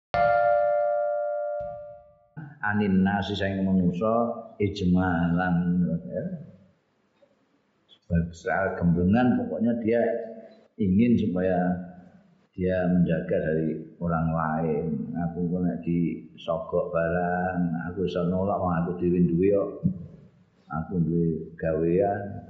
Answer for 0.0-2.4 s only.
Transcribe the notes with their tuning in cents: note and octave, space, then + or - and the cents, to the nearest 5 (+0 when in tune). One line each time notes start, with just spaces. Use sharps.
D5 +5 F5 +0